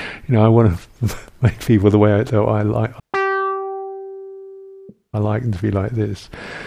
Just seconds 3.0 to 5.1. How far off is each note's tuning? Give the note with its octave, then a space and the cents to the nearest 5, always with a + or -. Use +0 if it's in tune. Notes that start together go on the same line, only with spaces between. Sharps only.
G4 -20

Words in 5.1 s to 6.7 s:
I like them to be like this,